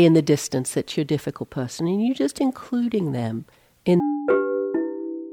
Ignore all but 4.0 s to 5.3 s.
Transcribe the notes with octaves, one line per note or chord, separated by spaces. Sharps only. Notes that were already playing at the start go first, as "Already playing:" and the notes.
Already playing: D4
G4 B4
E4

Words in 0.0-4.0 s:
in the distance that's your difficult person, and you're just including them in